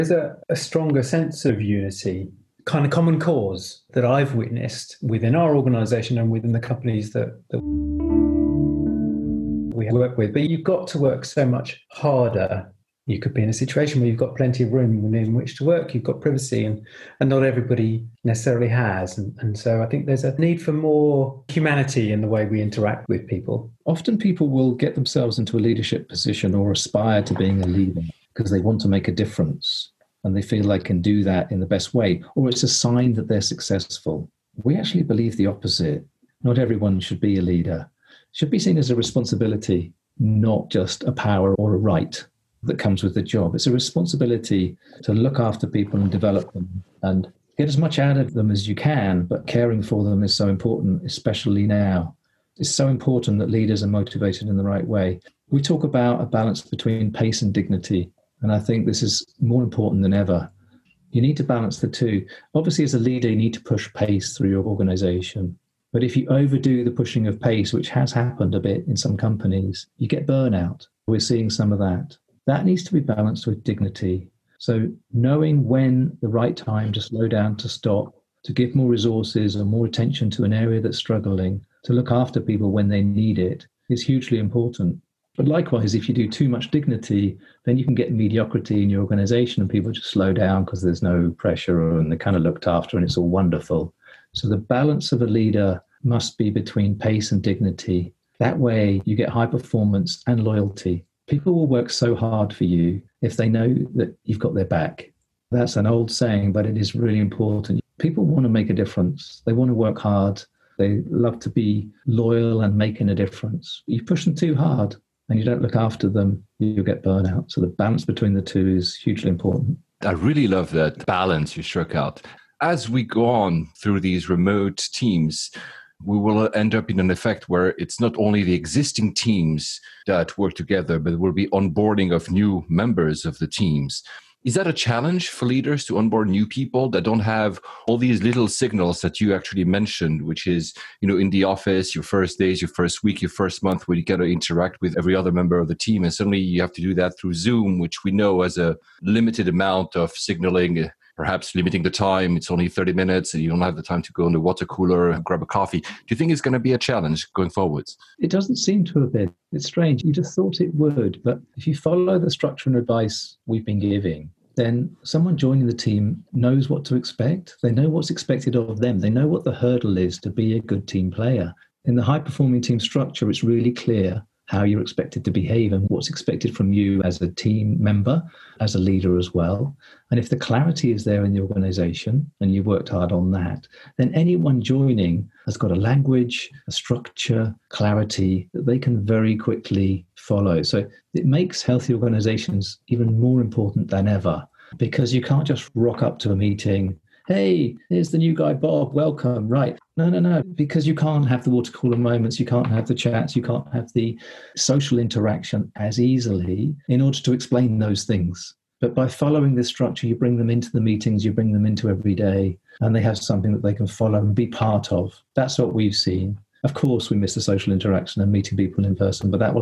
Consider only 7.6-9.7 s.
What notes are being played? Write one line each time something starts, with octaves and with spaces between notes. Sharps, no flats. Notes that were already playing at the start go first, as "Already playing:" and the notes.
Already playing: D2 D4
D2
E4
A3 D4
D3
A3
A1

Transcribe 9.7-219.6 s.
we work with. But you've got to work so much harder you could be in a situation where you've got plenty of room within which to work, you've got privacy, and, and not everybody necessarily has. And, and so I think there's a need for more humanity in the way we interact with people. Often people will get themselves into a leadership position or aspire to being a leader because they want to make a difference and they feel they can do that in the best way, or it's a sign that they're successful. We actually believe the opposite. Not everyone should be a leader. Should be seen as a responsibility, not just a power or a right that comes with the job. It's a responsibility to look after people and develop them and get as much out of them as you can, but caring for them is so important, especially now. It's so important that leaders are motivated in the right way. We talk about a balance between pace and dignity, and I think this is more important than ever. You need to balance the two. Obviously, as a leader, you need to push pace through your organization. But if you overdo the pushing of pace, which has happened a bit in some companies, you get burnout. We're seeing some of that that needs to be balanced with dignity. So, knowing when the right time to slow down, to stop, to give more resources or more attention to an area that's struggling, to look after people when they need it is hugely important. But likewise, if you do too much dignity, then you can get mediocrity in your organization and people just slow down because there's no pressure and they're kind of looked after and it's all wonderful. So the balance of a leader must be between pace and dignity. That way, you get high performance and loyalty people will work so hard for you if they know that you've got their back. That's an old saying, but it is really important. People want to make a difference, they want to work hard, they love to be loyal and making a difference. You push them too hard and you don't look after them, you'll get burnout. So the balance between the two is hugely important. I really love that balance you struck out. As we go on through these remote teams, we will end up in an effect where it's not only the existing teams that work together, but will be onboarding of new members of the teams. Is that a challenge for leaders to onboard new people that don't have all these little signals that you actually mentioned, which is, you know, in the office, your first days, your first week, your first month, where you got to interact with every other member of the team. And suddenly you have to do that through Zoom, which we know has a limited amount of signaling perhaps limiting the time. It's only 30 minutes and you don't have the time to go in the water cooler and grab a coffee. Do you think it's going to be a challenge going forwards? It doesn't seem to have been. It's strange. You just thought it would. But if you follow the structure and advice we've been giving, then someone joining the team knows what to expect. They know what's expected of them. They know what the hurdle is to be a good team player. In the high performing team structure, it's really clear how you're expected to behave and what's expected from you as a team member, as a leader as well. And if the clarity is there in the organization and you've worked hard on that, then anyone joining has got a language, a structure, clarity that they can very quickly follow. So it makes healthy organizations even more important than ever because you can't just rock up to a meeting hey, here's the new guy, Bob, welcome. Right. No, no, no, because you can't have the water cooler moments, you can't have the chats, you can't have the social interaction as easily in order to explain those things. But by following this structure, you bring them into the meetings, you bring them into every day, and they have something that they can follow and be part of. That's what we've seen. Of course, we miss the social interaction and meeting people in person, but that will